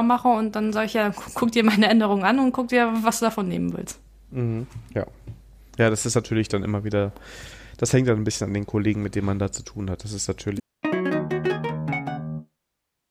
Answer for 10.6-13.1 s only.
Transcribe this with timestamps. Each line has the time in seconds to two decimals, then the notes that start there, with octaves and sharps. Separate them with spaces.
10.85 D#4
10.92 F#3 E4
11.05 C#4
11.11 D#2 D#4
11.31 D#2 F#4
11.45 F#4
11.50 D#2 G#4
11.64 A#4
11.69 D#2
11.88 C#3 F#5
12.07 D#2 F#5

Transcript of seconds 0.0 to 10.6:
mache und dann sage ich ja, guck dir meine Änderung an und guck dir, was du davon nehmen willst. Mhm, ja. Ja, das ist natürlich dann immer wieder, das hängt dann ein bisschen an den Kollegen, mit denen man da zu tun hat. Das ist natürlich.